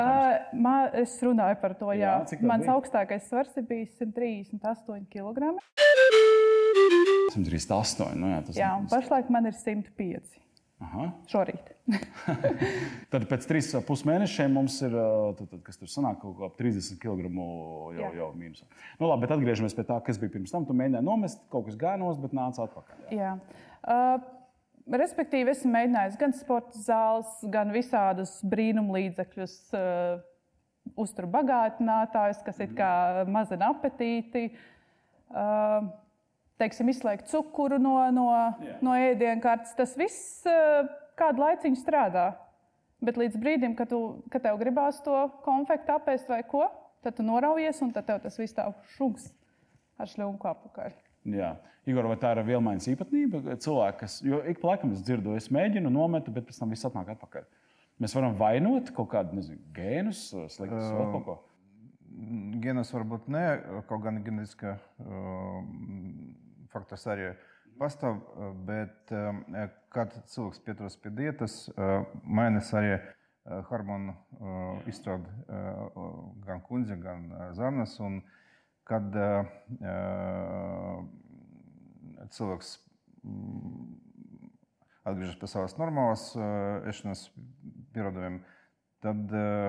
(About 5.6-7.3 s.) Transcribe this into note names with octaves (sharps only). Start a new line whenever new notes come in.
D5
C5
A4
G4
F4
G4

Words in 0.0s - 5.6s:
Uh, es runāju par to, jā. jā Mans bija? augstākais svars bija 138 kg.